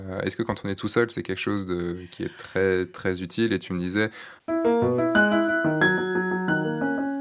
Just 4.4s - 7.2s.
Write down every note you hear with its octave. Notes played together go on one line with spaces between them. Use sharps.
E4
A#3
B2
E4
G#3 F#6
E4
E4
D#3
F#3 G#6
F#3
F#3
F#3
D#3 F#6
A#3
C#4
C#4